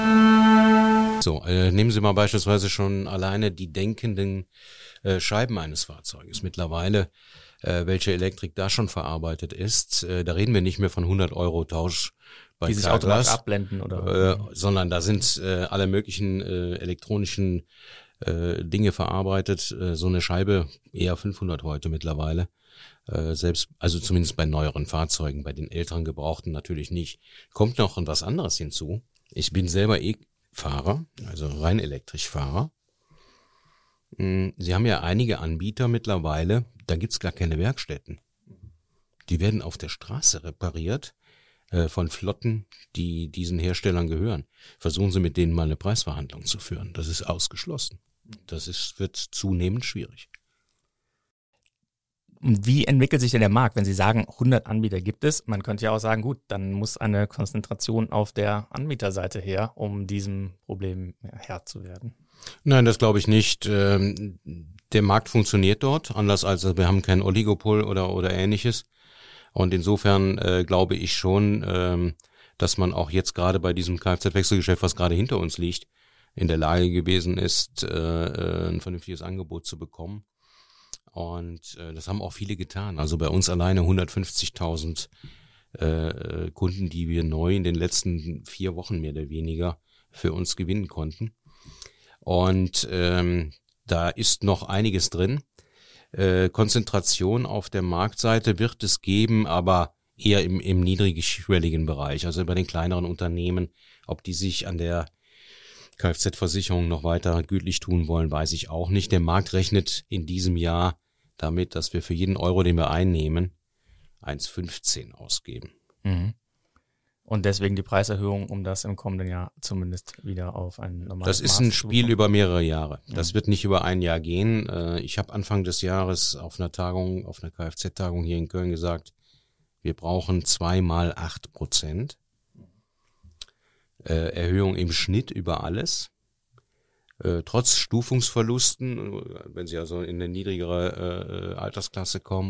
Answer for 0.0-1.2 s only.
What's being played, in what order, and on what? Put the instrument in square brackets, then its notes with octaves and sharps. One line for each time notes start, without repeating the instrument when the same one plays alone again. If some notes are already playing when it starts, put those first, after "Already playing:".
Already playing: [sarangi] A3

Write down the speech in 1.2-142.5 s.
so. Äh, nehmen Sie mal beispielsweise schon alleine die denkenden äh, Scheiben eines Fahrzeuges. Mittlerweile äh, welche Elektrik da schon verarbeitet ist. Äh, da reden wir nicht mehr von 100 Euro Tausch bei Die sich automatisch abblenden oder? Äh, sondern da sind äh, alle möglichen äh, elektronischen äh, Dinge verarbeitet. Äh, so eine Scheibe eher 500 heute mittlerweile. Äh, selbst, also zumindest bei neueren Fahrzeugen, bei den älteren Gebrauchten natürlich nicht. Kommt noch was anderes hinzu. Ich bin selber E-Fahrer, also rein elektrisch Fahrer. Hm, Sie haben ja einige Anbieter mittlerweile, da gibt's gar keine Werkstätten. Die werden auf der Straße repariert äh, von Flotten, die diesen Herstellern gehören. Versuchen Sie mit denen mal eine Preisverhandlung zu führen. Das ist ausgeschlossen. Das ist, wird zunehmend schwierig. Wie entwickelt sich denn der Markt, wenn Sie sagen, 100 Anbieter gibt es? Man könnte ja auch sagen, gut, dann muss eine Konzentration auf der Anbieterseite her, um diesem Problem Herr zu werden. Nein, das glaube ich nicht. Ähm, der Markt funktioniert dort, anders als wir haben kein Oligopol oder, oder ähnliches. Und insofern äh, glaube ich schon, ähm, dass man auch jetzt gerade bei diesem Kfz-Wechselgeschäft, was gerade hinter uns liegt, in der Lage gewesen ist, äh, äh ein vernünftiges Angebot zu bekommen. Und äh, das haben auch viele getan. Also bei uns alleine 150.000 äh, Kunden, die wir neu in den letzten vier Wochen mehr oder weniger für uns gewinnen konnten. Und ähm, da ist noch einiges drin. Äh, Konzentration auf der Marktseite wird es geben, aber eher im, im niedrigschwelligen Bereich, also bei den kleineren Unternehmen. Ob die sich an der Kfz-Versicherung noch weiter gütlich tun wollen, weiß ich auch nicht. Der Markt rechnet in diesem Jahr damit, dass wir für jeden Euro, den wir einnehmen, 1,15 ausgeben. Mhm. Und deswegen die Preiserhöhung, um das im kommenden Jahr zumindest wieder auf ein normales Das ist Maß ein Spiel über mehrere Jahre. Das ja. wird nicht über ein Jahr gehen. Äh, ich habe Anfang des Jahres auf einer Tagung, auf einer Kfz-Tagung hier in Köln gesagt, wir brauchen zweimal acht Prozent äh, Erhöhung im Schnitt über alles. Äh, trotz Stufungsverlusten, wenn sie also in eine niedrigere Altersklasse kommen